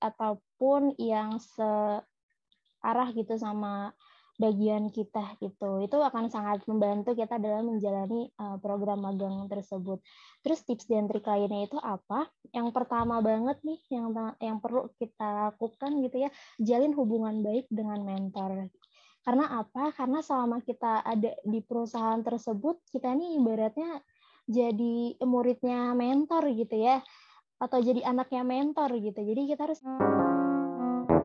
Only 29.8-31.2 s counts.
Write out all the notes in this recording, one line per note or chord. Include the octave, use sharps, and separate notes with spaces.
C4
G#2 G3 C#4 F#4
F3
B3
E2 D3 A#3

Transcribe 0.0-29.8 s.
ataupun yang searah gitu sama bagian kita gitu. Itu akan sangat membantu kita dalam menjalani uh, program magang tersebut. Terus tips dan trik lainnya itu apa? Yang pertama banget nih yang yang perlu kita lakukan gitu ya, jalin hubungan baik dengan mentor. Karena apa? Karena selama kita ada di perusahaan tersebut, kita ini ibaratnya jadi muridnya mentor gitu ya atau jadi anaknya mentor gitu. Jadi kita harus